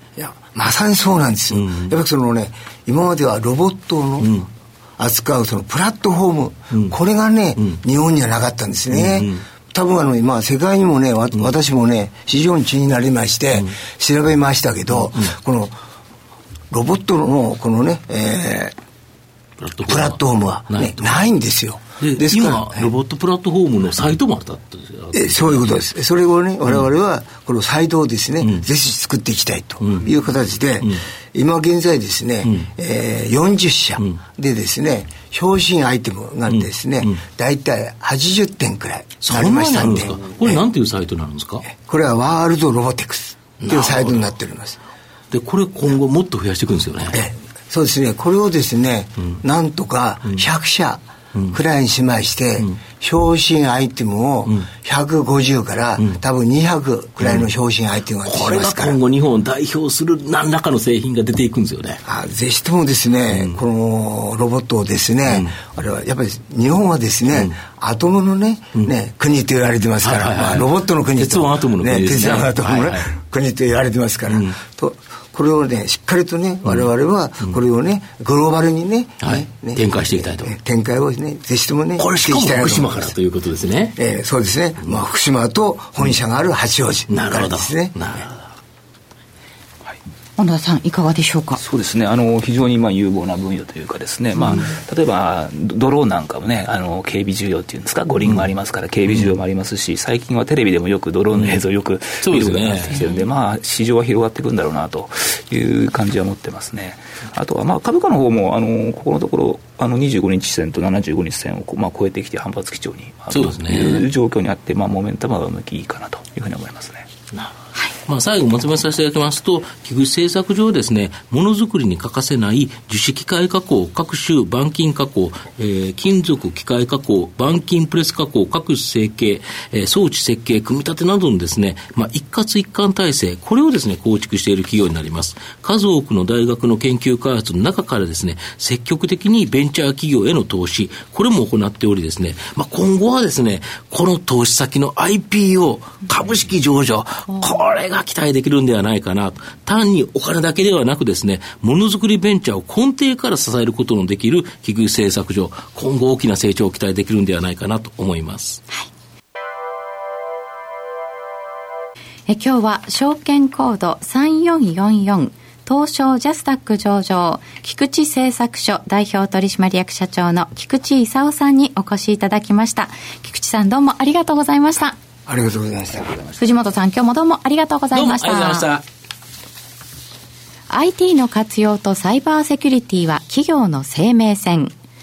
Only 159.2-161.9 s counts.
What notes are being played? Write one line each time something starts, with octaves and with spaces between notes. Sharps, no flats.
B4 D5 E5 G5 C6